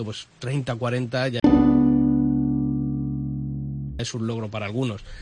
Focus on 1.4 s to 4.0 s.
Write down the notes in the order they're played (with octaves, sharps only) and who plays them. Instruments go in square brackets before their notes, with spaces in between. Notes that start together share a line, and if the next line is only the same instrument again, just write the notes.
[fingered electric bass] C#2 B3 D4